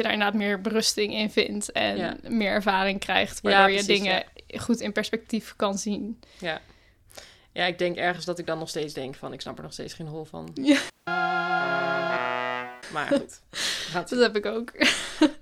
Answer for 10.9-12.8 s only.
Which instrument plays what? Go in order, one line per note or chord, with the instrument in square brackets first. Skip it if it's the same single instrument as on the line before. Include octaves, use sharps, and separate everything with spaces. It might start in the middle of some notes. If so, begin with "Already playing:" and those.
[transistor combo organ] F3 F4 G#5 [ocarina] F#5 [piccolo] F6
[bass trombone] C#3 [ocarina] E5
[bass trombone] B2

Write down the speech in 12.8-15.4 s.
Maar goed. Gaat Dat heb ik ook.